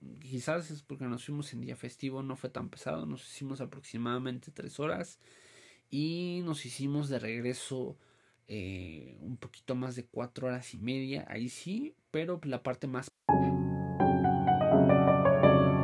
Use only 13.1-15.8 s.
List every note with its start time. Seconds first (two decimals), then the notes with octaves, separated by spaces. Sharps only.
13.29 F2 C#3 F#3 G#5
14.00 F2 C#3 F#3 G5
14.24 F#5
14.47 F#5
14.61 D#5
14.71 F2 C#3 F#3 E5
14.89 D5
15.07 D5
15.25 C#5
15.43 F2 C#3 F#3 D5